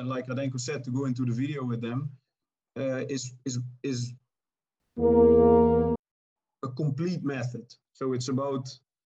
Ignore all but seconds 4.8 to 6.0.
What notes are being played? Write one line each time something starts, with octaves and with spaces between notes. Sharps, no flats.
E2 A#3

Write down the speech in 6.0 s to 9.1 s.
a complete method. So it's about.